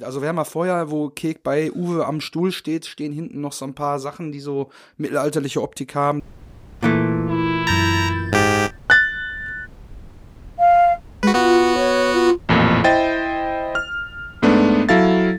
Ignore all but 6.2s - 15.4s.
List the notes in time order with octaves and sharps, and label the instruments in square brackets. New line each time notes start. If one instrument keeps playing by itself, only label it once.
[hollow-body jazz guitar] A#2 E3 A3
[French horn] E4
[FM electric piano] F#2 G6 A6 [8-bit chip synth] A#5
[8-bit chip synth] G#2 G4
[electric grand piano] F#6 A6
[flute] F5
[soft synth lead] G#3 [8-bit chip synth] F#4 B4
[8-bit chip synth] B3 F#4 [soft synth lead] F4
[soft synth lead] C#5
F4
[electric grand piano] A1 F2 A#2
E4 C5 D#5 G5 A6
F6
G#2 A3 B3 D4
F#3 E4 A4 F5 A6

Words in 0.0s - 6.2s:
Also wir haben ja vorher, wo Kek bei Uwe am Stuhl steht, stehen hinten noch so ein paar Sachen, die so mittelalterliche Optik haben.